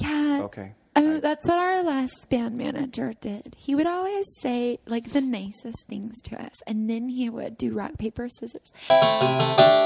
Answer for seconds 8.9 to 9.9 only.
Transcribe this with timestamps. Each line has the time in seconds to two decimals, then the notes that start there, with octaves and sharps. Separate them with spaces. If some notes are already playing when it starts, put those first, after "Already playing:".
Already playing: C4 E4
9.02 A3
9.21 C3
9.39 A3
9.58 A3 D4 G4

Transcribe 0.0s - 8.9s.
Yeah. Okay. Oh, that's what our last band manager did. He would always say like the nicest things to us, and then he would do rock paper scissors.